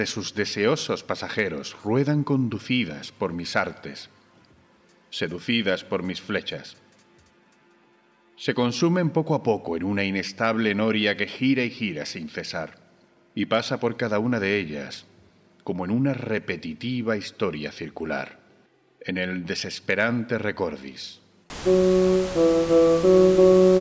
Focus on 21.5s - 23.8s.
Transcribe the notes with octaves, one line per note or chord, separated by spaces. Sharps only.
F#3
E3
E3
F#3
F#3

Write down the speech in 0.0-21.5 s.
sus deseosos pasajeros ruedan conducidas por mis artes, seducidas por mis flechas. Se consumen poco a poco en una inestable noria que gira y gira sin cesar, y pasa por cada una de ellas como en una repetitiva historia circular, en el desesperante recordis.